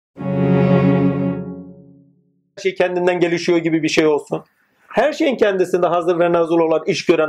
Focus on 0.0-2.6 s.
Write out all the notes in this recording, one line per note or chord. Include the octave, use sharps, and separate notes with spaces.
F2 C#3 F#3 C#4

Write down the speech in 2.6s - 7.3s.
şey kendinden gelişiyor gibi bir şey olsun. Her şeyin kendisinde hazır ve nazır olan iş gören